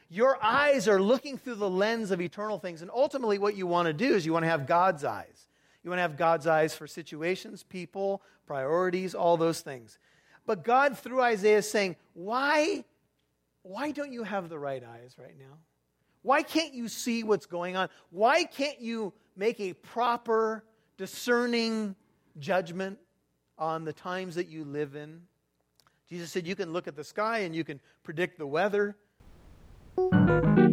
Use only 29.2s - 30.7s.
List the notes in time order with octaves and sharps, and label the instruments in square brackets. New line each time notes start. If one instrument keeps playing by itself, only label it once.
[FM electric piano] F#4
[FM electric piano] G#2 F#6 [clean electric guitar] B2 D3 F#3
[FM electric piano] A1 B4 [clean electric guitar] D#2 F4
[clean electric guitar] D3 D#3 G#3
[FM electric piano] D#3 F#3 A#3 [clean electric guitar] F#4 G4